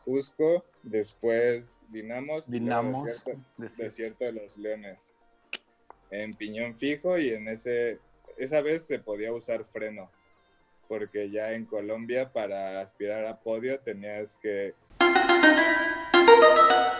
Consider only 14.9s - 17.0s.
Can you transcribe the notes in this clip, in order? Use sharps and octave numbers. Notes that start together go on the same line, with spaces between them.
F4
F#4
F4
D#4
E4
F4
A#4
D#5
E5
F#5